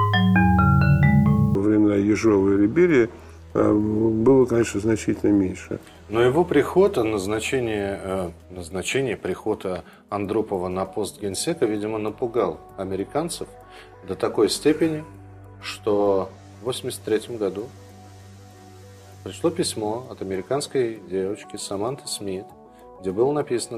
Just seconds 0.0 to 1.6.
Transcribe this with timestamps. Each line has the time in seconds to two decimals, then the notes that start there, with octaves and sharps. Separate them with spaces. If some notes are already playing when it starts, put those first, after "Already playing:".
Already playing: G#2
0.14 F#3
0.36 E2
0.59 C#3
0.81 D3
1.03 G#3
1.26 A2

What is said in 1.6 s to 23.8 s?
во времена Ежова или Берия, а, было, конечно, значительно меньше. Но его приход, назначение, э, назначение прихода Андропова на пост генсека, видимо, напугал американцев до такой степени, что в 1983 году пришло письмо от американской девочки Саманты Смит, где было написано